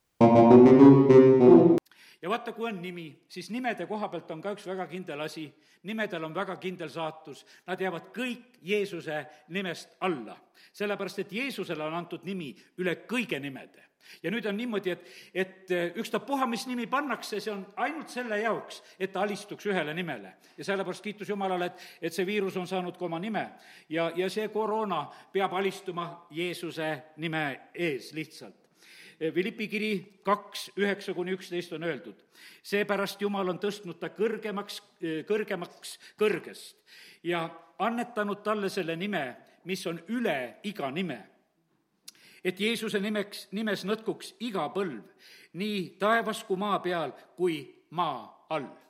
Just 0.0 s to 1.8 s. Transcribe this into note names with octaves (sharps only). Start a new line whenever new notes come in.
A#2
A#2
B2
C3
C#3
C3
B2
F3
E3